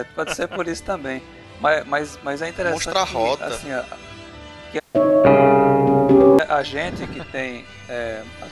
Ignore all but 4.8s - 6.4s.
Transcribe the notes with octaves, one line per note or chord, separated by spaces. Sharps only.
D#4 C#5 E5
C2 C#3
C#4
C#4 G4
B4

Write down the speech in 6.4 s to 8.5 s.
a gente que tem. É, as